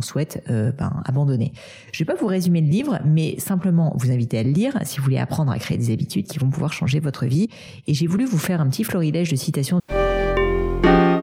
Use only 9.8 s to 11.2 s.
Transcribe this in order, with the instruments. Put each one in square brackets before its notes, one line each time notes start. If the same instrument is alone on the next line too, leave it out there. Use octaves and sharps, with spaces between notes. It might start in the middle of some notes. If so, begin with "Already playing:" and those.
[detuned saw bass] F1 [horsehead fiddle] G4 D5
[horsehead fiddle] F4 [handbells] G4
[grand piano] F3 G4 [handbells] C#4 G#4 [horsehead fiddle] D#5